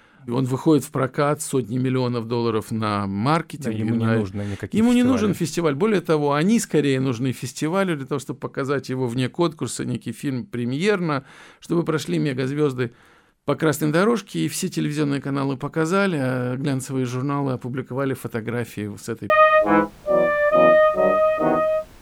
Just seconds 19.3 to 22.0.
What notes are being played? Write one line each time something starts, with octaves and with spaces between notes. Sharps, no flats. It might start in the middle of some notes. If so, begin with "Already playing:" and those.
Already playing: D#5
G#2 E3
E2 B2 F#3 D5
E2 C#3 F#3 D#5
G2 D3 F#3 D#5
E2 C3 D#3 F#3 D#5